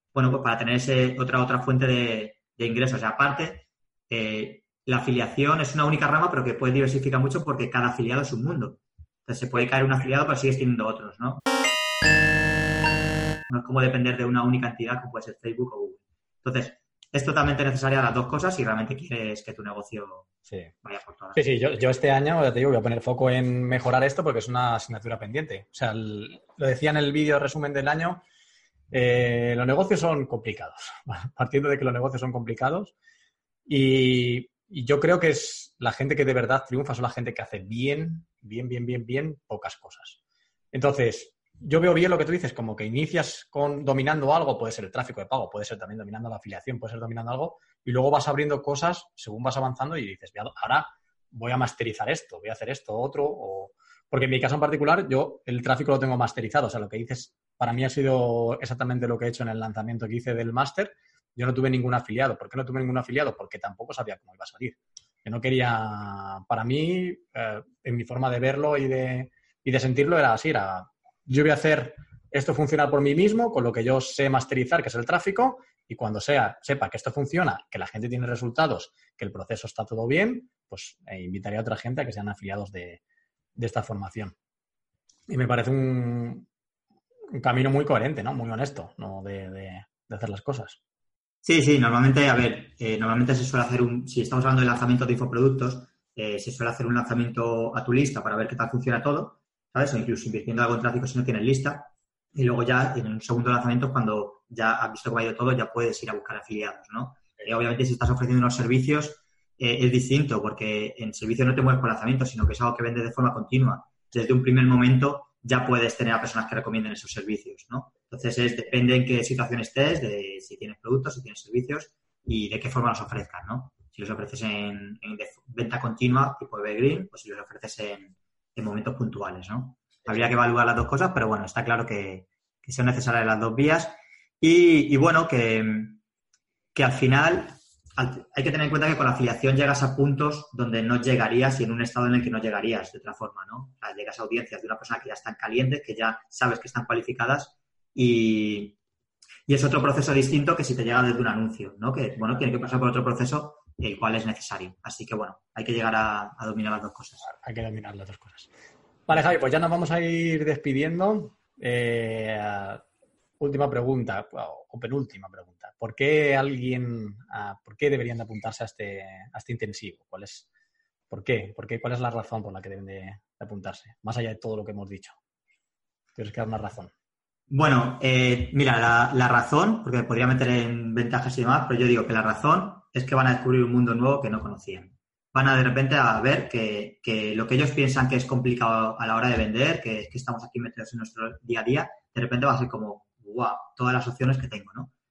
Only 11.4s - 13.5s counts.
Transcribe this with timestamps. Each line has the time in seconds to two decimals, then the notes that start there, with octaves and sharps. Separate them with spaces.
11.46 C4 C#4 A#4
11.64 D#5 B5 C7 F7
12.02 G1 D#3 G#6 A6 E7
12.84 A#5 G6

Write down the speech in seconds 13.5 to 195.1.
No es como depender de una única entidad como puede ser Facebook o Google. Entonces, es totalmente necesaria las dos cosas si realmente quieres que tu negocio vaya por todas. Sí, sí, yo, este año, ya te digo, voy a poner foco en mejorar esto porque es una asignatura pendiente. O sea, lo decía en el vídeo resumen del año, eh, los negocios son complicados, partiendo de que los negocios son complicados y, yo creo que es la gente que de verdad triunfa, son la gente que hace bien, bien, bien, bien, bien pocas cosas. Entonces, yo veo bien lo que tú dices, como que inicias con dominando algo, puede ser el tráfico de pago, puede ser también dominando la afiliación, puede ser dominando algo, y luego vas abriendo cosas según vas avanzando y dices, ahora voy a masterizar esto, voy a hacer esto, otro, o... porque en mi caso en particular yo el tráfico lo tengo masterizado, o sea, lo que dices para mí ha sido exactamente lo que he hecho en el lanzamiento que hice del máster. Yo no tuve ningún afiliado. ¿Por qué no tuve ningún afiliado? Porque tampoco sabía cómo iba a salir. Yo no quería, para mí, eh, en mi forma de verlo y de, y de sentirlo era así, era, yo voy a hacer esto funcionar por mí mismo, con lo que yo sé masterizar, que es el tráfico, y cuando sea, sepa que esto funciona, que la gente tiene resultados, que el proceso está todo bien, pues eh, invitaría a otra gente a que sean afiliados de, de esta formación. Y me parece un, camino muy coherente, ¿no? Muy honesto, ¿no? De, hacer las cosas. Sí, sí, normalmente, a ver, eh, normalmente se suele hacer un, si estamos hablando de lanzamiento de infoproductos, eh, se suele hacer un lanzamiento a tu lista para ver qué tal funciona todo, ¿sabes? O incluso invirtiendo algo en tráfico si no tienes lista. Y luego ya en un segundo lanzamiento, cuando ya has visto cómo ha ido todo, ya puedes ir a buscar afiliados, ¿no? Eh, obviamente, si estás ofreciendo unos servicios, es distinto, porque en servicio no te mueves por lanzamiento, sino que es algo que vendes de forma continua. Desde un primer momento ya puedes tener a personas que recomienden esos servicios, ¿no? Entonces, es, depende en qué situación estés, de si tienes productos, si tienes servicios y de qué forma los ofrezcas, ¿no? Si los ofreces en, venta continua, tipo Evergreen, o si los ofreces en, momentos puntuales, ¿no? Habría que evaluar las dos cosas, pero bueno, está claro que, son necesarias las dos vías. Y, y bueno, que, que al final hay que tener en cuenta que con la afiliación llegas a puntos donde no llegarías y en un estado en el que no llegarías de otra forma, ¿no? llegas a audiencias de una persona que ya están calientes, que ya sabes que están cualificadas y, es otro proceso distinto que si te llega desde un anuncio, ¿no? Que, bueno, tiene que pasar por otro proceso el cual es necesario. Así que, bueno, hay que llegar a, dominar las dos cosas. Hay que dominar las dos cosas. Vale, Javi, pues ya nos vamos a ir despidiendo. Eh, última pregunta, o penúltima pregunta. ¿Por qué alguien, ah, por qué deberían de apuntarse a este, a este intensivo? ¿Cuál es, ¿Por qué? ¿Por qué? ¿Cuál es la razón por la que deben de, apuntarse? Más allá de todo lo que hemos dicho. Tienes que dar una razón. Bueno, eh, mira, la, razón, porque podría meter en ventajas y demás, pero yo digo que la razón es que van a descubrir un mundo nuevo que no conocían. Van a de repente a ver que, lo que ellos piensan que es complicado a la hora de vender, que, que estamos aquí metidos en nuestro día a día, de repente va a ser como, wow, todas las opciones que tengo, ¿no?